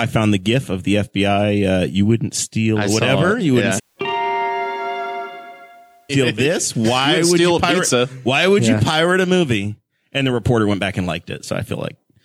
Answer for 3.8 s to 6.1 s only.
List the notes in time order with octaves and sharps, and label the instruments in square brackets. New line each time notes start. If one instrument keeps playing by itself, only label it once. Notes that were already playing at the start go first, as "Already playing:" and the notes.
[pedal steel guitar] G4 A#5 [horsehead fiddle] C#5 F5